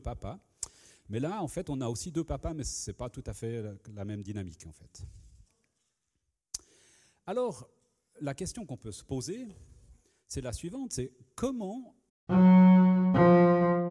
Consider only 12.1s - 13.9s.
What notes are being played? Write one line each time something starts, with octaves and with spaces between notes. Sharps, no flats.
F#3
F3